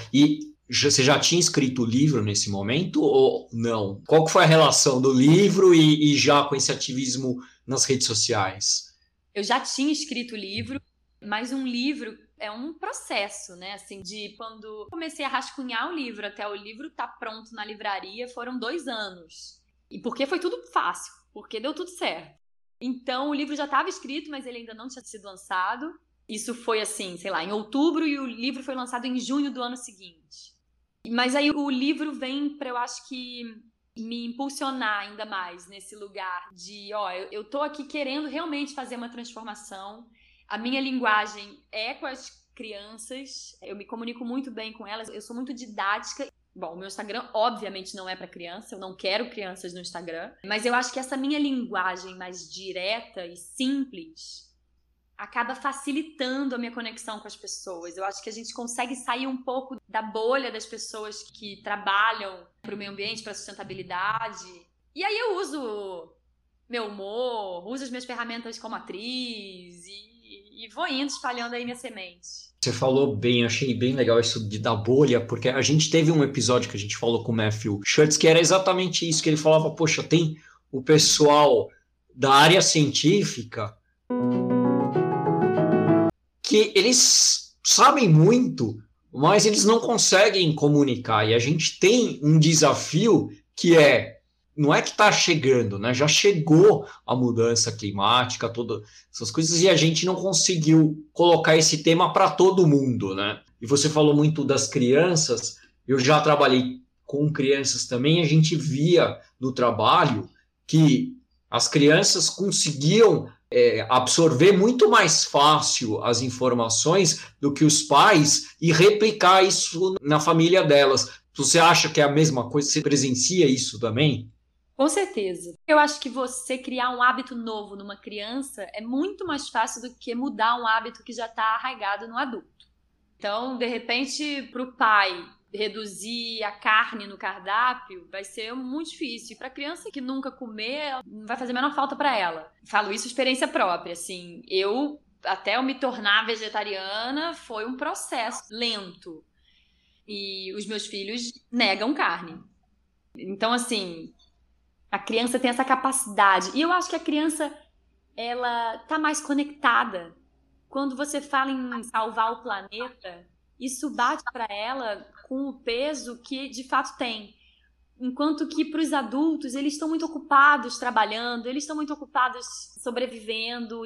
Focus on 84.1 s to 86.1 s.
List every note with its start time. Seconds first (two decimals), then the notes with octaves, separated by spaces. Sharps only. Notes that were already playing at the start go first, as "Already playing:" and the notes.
Already playing: B3
84.20 B2
84.34 F#3
84.50 B2 B3
84.64 F#3 C#4
84.80 C#3 G#4
84.95 E3 F#4
85.11 C#3 G#4
85.26 E3 G#4
85.41 A2 F#4
85.57 E3 D#4
85.72 A2 F#4
85.87 E3 E4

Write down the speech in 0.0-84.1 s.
E você já tinha escrito o livro nesse momento ou não? Qual foi a relação do livro e, e já com esse ativismo nas redes sociais? Eu já tinha escrito o livro, mas um livro é um processo, né? Assim, de quando comecei a rascunhar o livro até o livro estar tá pronto na livraria, foram dois anos. E porque foi tudo fácil, porque deu tudo certo. Então o livro já estava escrito, mas ele ainda não tinha sido lançado. Isso foi assim, sei lá, em outubro e o livro foi lançado em junho do ano seguinte. Mas aí o livro vem para eu acho que me impulsionar ainda mais nesse lugar de, ó, eu, eu tô aqui querendo realmente fazer uma transformação. A minha linguagem é com as crianças, eu me comunico muito bem com elas, eu sou muito didática Bom, o meu Instagram obviamente não é para criança, eu não quero crianças no Instagram, mas eu acho que essa minha linguagem mais direta e simples acaba facilitando a minha conexão com as pessoas. Eu acho que a gente consegue sair um pouco da bolha das pessoas que trabalham para o meio ambiente, para a sustentabilidade. E aí eu uso meu humor, uso as minhas ferramentas como atriz e, e vou indo espalhando aí minha semente. Você falou bem, achei bem legal isso de da bolha, porque a gente teve um episódio que a gente falou com o Matthew Schultz que era exatamente isso, que ele falava, poxa, tem o pessoal da área científica